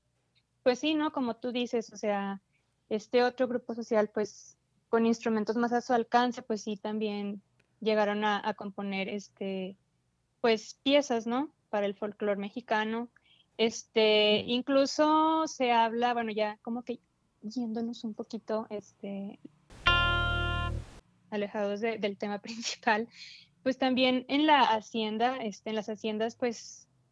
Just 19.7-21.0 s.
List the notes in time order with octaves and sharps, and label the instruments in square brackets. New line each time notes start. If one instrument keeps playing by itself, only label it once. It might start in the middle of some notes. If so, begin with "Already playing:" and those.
[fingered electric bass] D#1 [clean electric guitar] F4